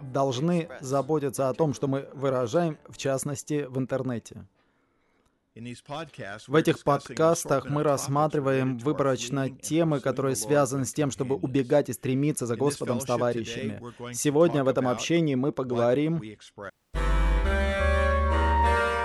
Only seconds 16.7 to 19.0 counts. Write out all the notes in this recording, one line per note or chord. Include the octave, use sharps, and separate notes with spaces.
G1 G2 C3 E3
C#2 G3
D2 C#5
E2 A#5
G3 A#3